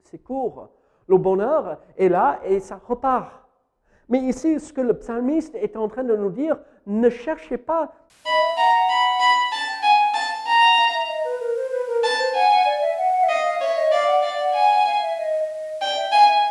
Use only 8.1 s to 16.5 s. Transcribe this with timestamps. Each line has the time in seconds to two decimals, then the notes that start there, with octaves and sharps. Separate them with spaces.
8.26 D#5 B5
8.41 E5
8.57 F#5 A#5
8.72 F#5
8.88 B5
9.20 B5
9.52 A5
9.68 G5
9.82 F#5 G#5
9.98 G5
10.14 F5 A5
10.46 G5 A#5
10.61 F#5
10.78 F5
10.94 E5
11.08 D#5
11.24 B4
11.40 A#4
11.56 C5
11.71 B4
11.87 A#4
12.03 B4 A5
12.18 C5
12.34 F#5 G#5
12.50 F#5
12.65 D5
12.81 E5
12.98 F#5
13.13 F#5
13.23 E5
13.28 D#5 F5
13.44 F5
13.61 C#5 E5
13.76 D#5
13.91 D5 F5
14.07 F#5
14.23 D5 F5
14.39 F#5
14.54 F#5 G#5
14.70 F#5
14.86 F5
15.02 E5
15.18 D#5
15.48 D#5
15.81 D5 G5
15.96 E5
16.11 F5 G#5
16.28 E5